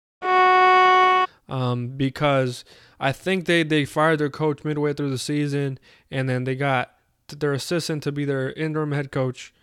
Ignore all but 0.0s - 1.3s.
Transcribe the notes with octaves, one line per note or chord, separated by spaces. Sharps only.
F#4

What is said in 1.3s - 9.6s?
um, because I think they, they fired their coach midway through the season and then they got their assistant to be their interim head coach.